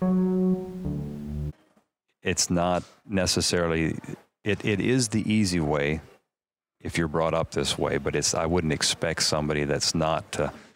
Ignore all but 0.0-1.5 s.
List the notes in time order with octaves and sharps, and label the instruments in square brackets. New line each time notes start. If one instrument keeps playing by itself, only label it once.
[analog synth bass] F#3
D2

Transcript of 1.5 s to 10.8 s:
it's not necessarily it, it is the easy way if you're brought up this way, but it's I wouldn't expect somebody that's not to